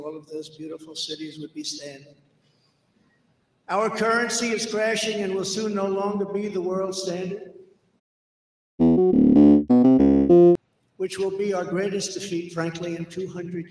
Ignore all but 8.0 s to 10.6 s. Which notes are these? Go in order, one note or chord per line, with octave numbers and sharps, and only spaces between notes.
E2
F#3
D1
D2
B2
C3
C#2
F3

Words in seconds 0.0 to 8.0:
All of those beautiful cities would be standing. Our currency is crashing and will soon no longer be the world standard